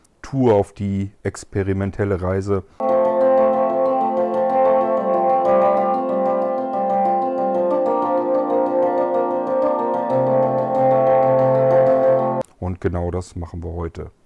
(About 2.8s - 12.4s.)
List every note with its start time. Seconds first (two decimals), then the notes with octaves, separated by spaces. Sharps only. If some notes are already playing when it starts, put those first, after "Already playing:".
Already playing: A3 C4
2.89 F3
3.05 F3
3.21 C4
3.37 A3
3.53 F3
3.70 F3
3.85 C4
4.01 A3
4.17 F3
4.34 F3
4.49 C4
4.65 A3
4.81 F3
4.97 G3
5.14 F4
5.29 C4
5.45 G3
5.61 G3
5.77 F4
5.94 C4
6.09 G3
6.25 G3
6.42 F4
6.58 C4
6.73 G3
6.90 G3
7.05 F4
7.22 C4
7.38 G3
7.54 F3
7.70 D4
7.86 A#3
8.02 F3
8.17 F3
8.34 D4
8.50 A#3
8.66 F3
8.82 F3
8.98 D4
9.14 A#3
9.31 F3
9.47 F3
9.62 D4
9.79 A#3
9.94 F3
10.10 C3
10.27 A3
10.42 F3
10.58 C3
10.75 C3
10.91 A3
11.07 F3
11.23 C3
11.39 C3
11.55 A3
11.70 F3
11.86 C3
12.03 C3
12.19 A3